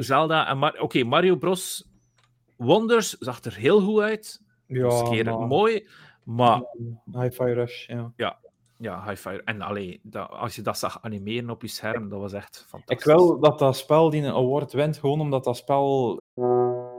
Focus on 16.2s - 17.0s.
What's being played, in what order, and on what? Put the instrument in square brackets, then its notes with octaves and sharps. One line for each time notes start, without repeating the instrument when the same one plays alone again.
[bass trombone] B2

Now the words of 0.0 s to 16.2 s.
Zelda en Mario. Oké, Mario Bros. Wonders zag er heel goed uit. ja, keer maar- mooi. Maar Hi-Fi Rush, ja. Ja, high five. En allee, dat, als je dat zag animeren op je scherm, dat was echt fantastisch. Ik wil dat dat spel die een award wint, gewoon omdat dat spel...